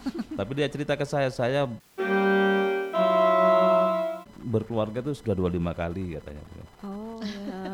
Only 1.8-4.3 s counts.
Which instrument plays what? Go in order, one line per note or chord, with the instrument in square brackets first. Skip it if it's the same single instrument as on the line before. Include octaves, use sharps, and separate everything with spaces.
[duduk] G3 [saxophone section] A#3 C#4 G4
[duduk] F#3 [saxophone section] E4 F4 E5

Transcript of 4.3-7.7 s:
berkeluarga itu sudah 25 kali katanya. oh ya.